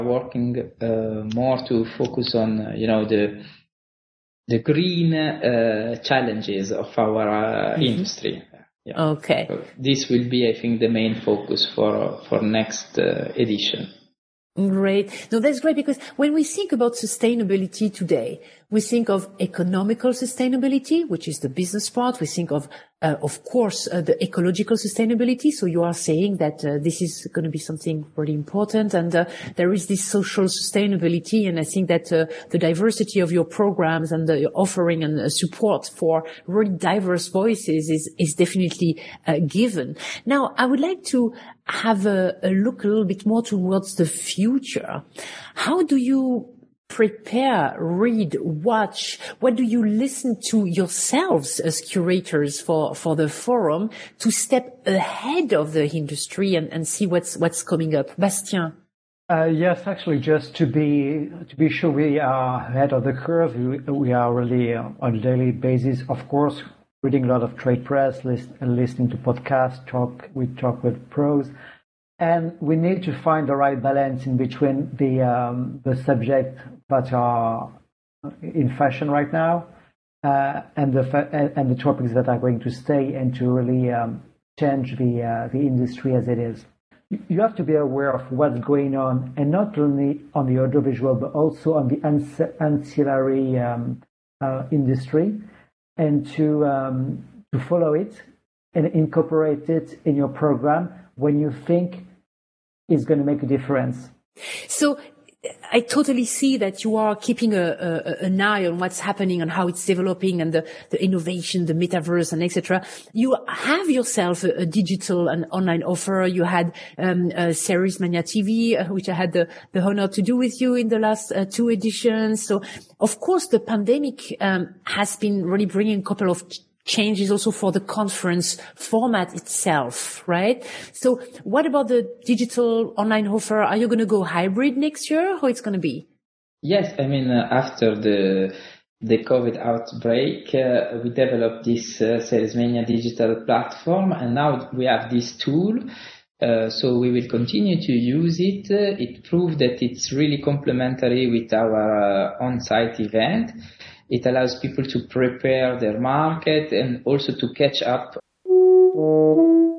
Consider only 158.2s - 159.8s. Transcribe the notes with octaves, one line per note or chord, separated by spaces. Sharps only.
F#4
D#3
E4